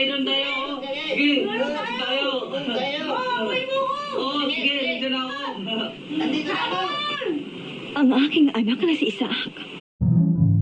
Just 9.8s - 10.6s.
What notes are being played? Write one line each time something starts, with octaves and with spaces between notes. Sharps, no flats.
D#2 B2 E3 F#3
E3 F3 G3 C#4
G#2 C#3 E3